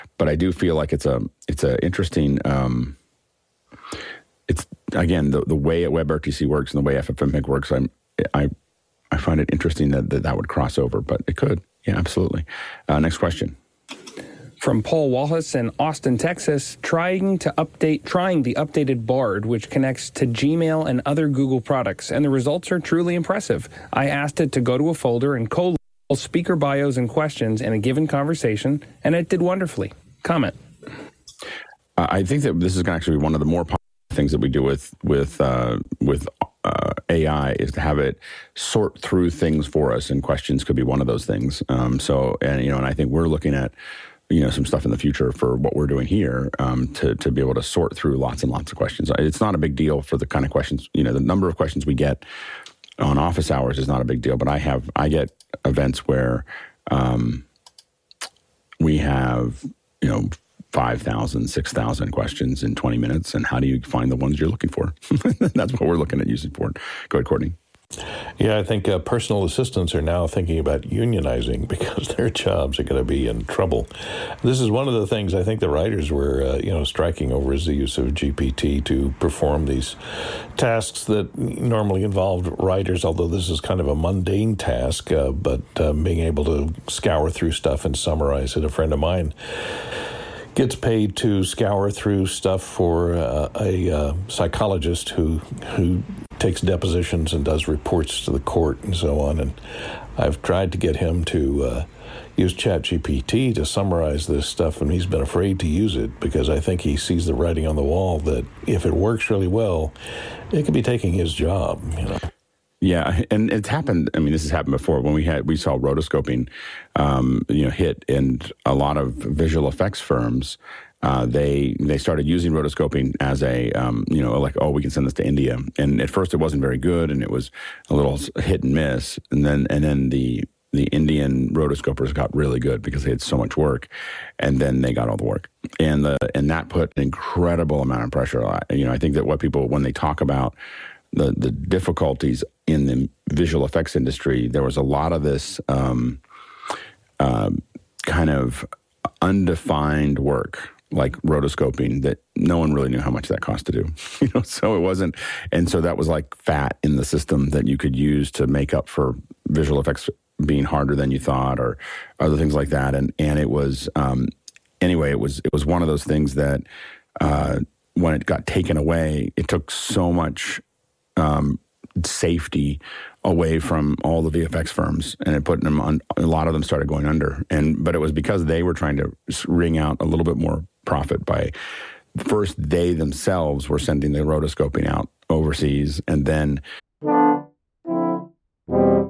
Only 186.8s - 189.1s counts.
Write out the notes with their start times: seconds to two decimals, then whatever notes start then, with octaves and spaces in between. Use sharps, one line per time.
187.02 D3 F3 B3 D4
187.85 D3 F3 C4 E4
188.68 E2 B2 G3 C4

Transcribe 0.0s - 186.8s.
But I do feel like it's a it's a interesting. Um, it's again the the way WebRTC works and the way FFmpeg works. I'm I I find it interesting that that, that would cross over, but it could. Yeah, absolutely. Uh, next question from Paul Wallace in Austin, Texas, trying to update trying the updated Bard, which connects to Gmail and other Google products, and the results are truly impressive. I asked it to go to a folder and co speaker bios and questions in a given conversation, and it did wonderfully. Comment. I think that this is going to actually be one of the more popular things that we do with with uh, with uh, AI is to have it sort through things for us, and questions could be one of those things. Um, so, and you know, and I think we're looking at you know some stuff in the future for what we're doing here um, to to be able to sort through lots and lots of questions. It's not a big deal for the kind of questions you know the number of questions we get on office hours is not a big deal. But I have I get events where um, we have you know 5,000, 6,000 questions in 20 minutes. And how do you find the ones you're looking for? That's what we're looking at using for. Go ahead, Courtney. Yeah, I think uh, personal assistants are now thinking about unionizing because their jobs are going to be in trouble. This is one of the things I think the writers were, uh, you know, striking over is the use of GPT to perform these tasks that normally involved writers. Although this is kind of a mundane task, uh, but uh, being able to scour through stuff and summarize it. A friend of mine gets paid to scour through stuff for uh, a uh, psychologist who who takes depositions and does reports to the court and so on. And I've tried to get him to uh, use ChatGPT to summarize this stuff, and he's been afraid to use it because I think he sees the writing on the wall that if it works really well, it could be taking his job. You know. Yeah, and it's happened. I mean, this has happened before when we had we saw rotoscoping, um, you know, hit, and a lot of visual effects firms. Uh, they they started using rotoscoping as a um, you know like oh we can send this to India and at first it wasn't very good and it was a little hit and miss and then and then the the Indian rotoscopers got really good because they had so much work, and then they got all the work, and the and that put an incredible amount of pressure. You know, I think that what people when they talk about the the difficulties in the visual effects industry, there was a lot of this um, uh, kind of undefined work like rotoscoping that no one really knew how much that cost to do. You know so it wasn't and so that was like fat in the system that you could use to make up for visual effects being harder than you thought or other things like that. And and it was um, anyway it was it was one of those things that uh, when it got taken away it took so much um, safety away from all the VFX firms, and it put them on. A lot of them started going under, and but it was because they were trying to wring out a little bit more profit by first they themselves were sending the rotoscoping out overseas, and then